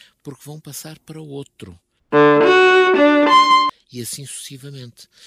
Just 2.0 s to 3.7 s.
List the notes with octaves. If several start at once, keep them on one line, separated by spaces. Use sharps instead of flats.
D3
F#4
D4
C6